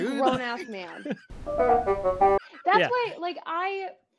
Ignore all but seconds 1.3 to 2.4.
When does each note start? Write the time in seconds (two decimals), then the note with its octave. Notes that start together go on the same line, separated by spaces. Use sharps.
1.46 D5
1.58 B3 E5
1.68 A#3 F#5
1.86 G3
2.04 F#3
2.20 G3 G5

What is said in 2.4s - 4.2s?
That's Yeah. why, like, I,